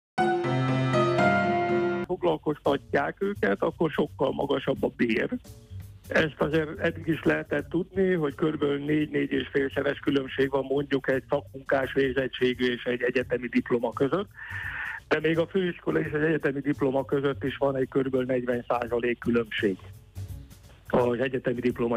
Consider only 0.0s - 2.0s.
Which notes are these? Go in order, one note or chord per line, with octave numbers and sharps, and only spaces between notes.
F3 F#5
C3
C3
F3 D#5
G2 F5
F3
F3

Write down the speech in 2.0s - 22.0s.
foglalkoztatják őket, akkor sokkal magasabb a bér. Ezt azért eddig is lehetett tudni, hogy kb. 4-4 és félszeres különbség van mondjuk egy szakmunkás végzettségű és egy egyetemi diploma között, de még a főiskola és az egyetemi diploma között is van egy kb. 40% különbség az egyetemi diploma